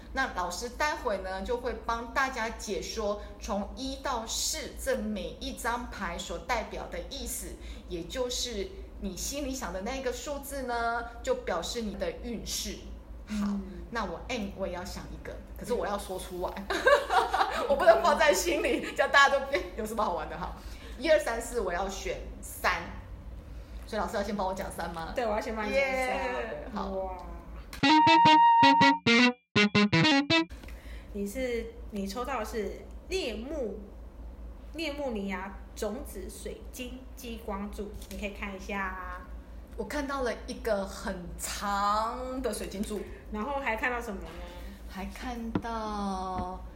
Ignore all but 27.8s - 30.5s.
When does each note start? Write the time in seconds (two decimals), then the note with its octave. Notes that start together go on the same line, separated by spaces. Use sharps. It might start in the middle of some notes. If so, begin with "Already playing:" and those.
27.83 C#4
27.89 D#4 A#5
28.07 E4
28.26 D#4
28.63 C#4
28.82 C#4
29.07 A#3
29.18 B3
29.56 G#3
29.75 G#3
29.93 E3
30.04 D#4
30.11 C#4
30.30 E4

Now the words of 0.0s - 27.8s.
那老师待会呢就会帮大家解说从一到四这每一张牌所代表的意思，也就是你心里想的那个数字呢，就表示你的运势。好，那我 N 我也要想一个，可是我要说出来，我不能放在心里，叫大家都有什么好玩的哈。一二三四，我要选三，所以老师要先帮我讲三吗？对，我要先帮你讲三。好哇，